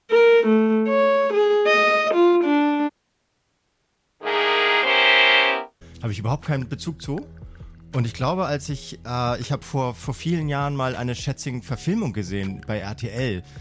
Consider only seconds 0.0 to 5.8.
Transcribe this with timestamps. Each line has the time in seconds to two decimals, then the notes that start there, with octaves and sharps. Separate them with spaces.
0.11 A#4
0.47 A3
0.89 C#5
1.33 G#4
1.67 D#5
2.14 F4
2.44 D4
4.22 A2 D#3 A#3 G#4
4.84 B3 C#4 E4 G4 A#4 C5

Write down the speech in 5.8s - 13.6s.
Habe ich überhaupt keinen Bezug zu. Und ich glaube, als ich, äh, ich habe vor, vor vielen Jahren mal eine Schätzing-Verfilmung gesehen bei RTL.